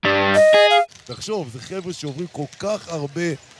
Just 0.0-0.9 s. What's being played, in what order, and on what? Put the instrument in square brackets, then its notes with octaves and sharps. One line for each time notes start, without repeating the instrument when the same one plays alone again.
[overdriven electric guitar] G2 G3
[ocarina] D#5
[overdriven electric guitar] G#4
[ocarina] F5